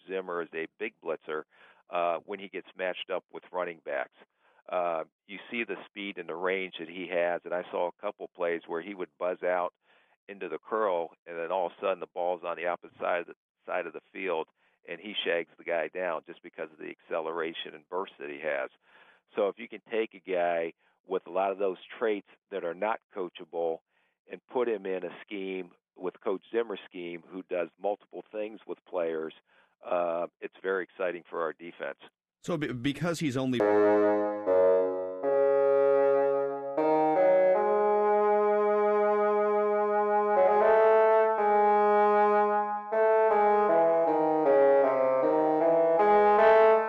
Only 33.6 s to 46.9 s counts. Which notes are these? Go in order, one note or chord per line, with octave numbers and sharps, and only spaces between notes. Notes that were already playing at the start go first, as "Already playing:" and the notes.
Already playing: G#2
F#2
C#3
D#3
F#3
G#3
F#3
G#3
A3
G#3
A3
G#3
E3
D#3
C#3
C3
D#3
E3
G#3
A3